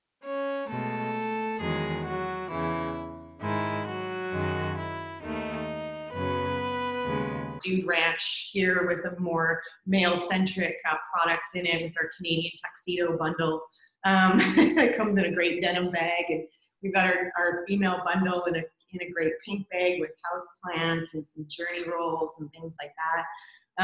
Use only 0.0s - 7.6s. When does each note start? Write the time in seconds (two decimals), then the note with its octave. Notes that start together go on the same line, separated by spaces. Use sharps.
0.24 C#4 C#5
0.69 B2 G#3 A3 A4
1.60 E2 D#3 F#3 G#3 G#4
2.05 F#3 F#4
2.50 E2 C#3 E3 E4
3.41 G#2 D#3 G#3 E4
3.87 F#3 F#4
4.31 F#2 D#3 G#3
4.77 E4
5.23 D#2 D#3 A3 D#4
6.13 F#2 C#3 F#3 B3 B4
7.04 D#2 C#3 G#3